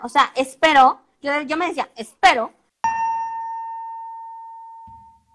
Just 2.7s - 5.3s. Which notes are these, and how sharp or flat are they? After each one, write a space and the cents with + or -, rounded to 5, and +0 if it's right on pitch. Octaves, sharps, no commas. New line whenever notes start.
A#5 -45